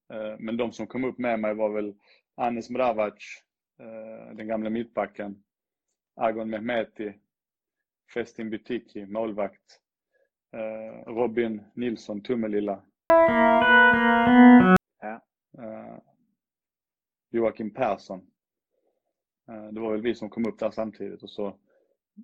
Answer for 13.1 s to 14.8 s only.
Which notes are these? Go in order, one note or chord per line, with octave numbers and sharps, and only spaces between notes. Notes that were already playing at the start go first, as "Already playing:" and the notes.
Already playing: E4
A#3
B4
A#3
B3
F#3